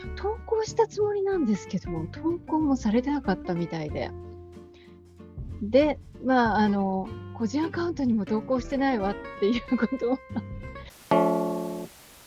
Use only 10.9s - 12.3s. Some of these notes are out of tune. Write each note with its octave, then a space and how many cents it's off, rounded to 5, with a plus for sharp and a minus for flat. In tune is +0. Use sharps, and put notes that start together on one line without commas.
F3 +25 A3 -15 C#4 +45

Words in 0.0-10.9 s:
投稿したつもりなんですけども、投稿もされてなかったみたいで。で、まあ、あの、個人アカウントにも投稿してないわっていうこと